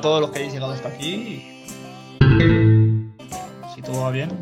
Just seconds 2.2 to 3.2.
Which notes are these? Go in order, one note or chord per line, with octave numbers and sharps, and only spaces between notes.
C3
A2
E3
A2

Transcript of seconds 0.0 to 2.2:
todos los que hayáis llegado hasta aquí.